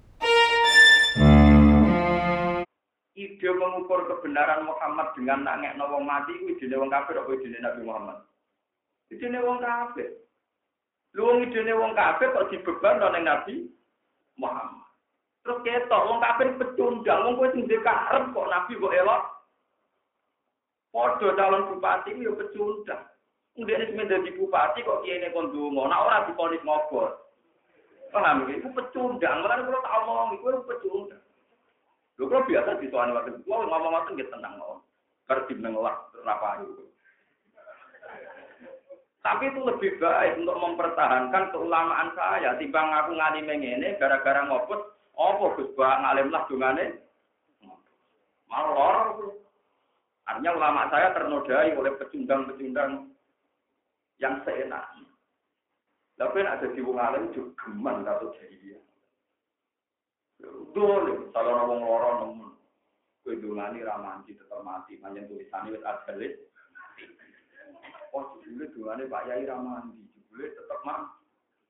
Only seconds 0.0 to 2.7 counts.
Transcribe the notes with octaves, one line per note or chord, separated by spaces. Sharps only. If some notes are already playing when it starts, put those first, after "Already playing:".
A#4
A6
D2
F3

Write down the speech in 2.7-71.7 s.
Ide mengukur kebenaran Muhammad dengan nangek wong mati itu ide wong kafir apa ide Nabi Muhammad? Ide wong kafir. Lu wong ide wong kafir kok dibeban oleh Nabi Muhammad. Terus ketok wong kafir pecundang, wong kowe sing karep kok Nabi kok elok. Padha calon bupati yo pecundang. Kemudian ini menjadi bupati kok kiai kon donga, nek ora diponis mogor. Paham iki? Itu pecundang, malah kalau tak omong iku pecundang. Lho kok biasa dituani waktu itu, ngomong waktu nggak tenang loh. Kerja mengelak, apa itu. Tapi itu lebih baik untuk mempertahankan keulamaan saya. Timbang aku ngali mengene gara-gara ngoput, apa Gus Ba ngalim lah dungane? Lorong. Artinya ulama saya ternodai oleh pecundang-pecundang yang seenaknya. Tapi ada di wong alim juga geman atau jadi dia. Dole, kalau ngomong loro nemen. Kowe dongani ra manci tetep mati, panjen tulisane wis ajalit. Oh, jebule dongane Pak Yai ra mandi, jebule tetep mati.